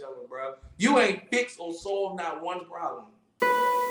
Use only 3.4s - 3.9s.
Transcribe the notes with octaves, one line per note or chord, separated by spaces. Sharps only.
B4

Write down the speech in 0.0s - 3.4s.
other, bro. You ain't fixed or solved not one problem.